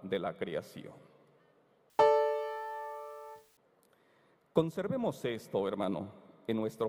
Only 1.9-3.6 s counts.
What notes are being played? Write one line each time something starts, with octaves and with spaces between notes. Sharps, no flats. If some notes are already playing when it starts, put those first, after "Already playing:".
A4 D5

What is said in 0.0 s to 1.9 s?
de la creación.